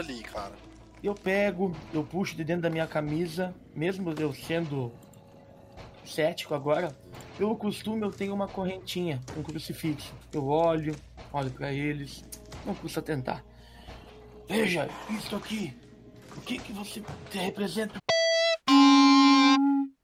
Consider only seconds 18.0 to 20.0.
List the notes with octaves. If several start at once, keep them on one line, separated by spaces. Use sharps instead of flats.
E5
C4 C#4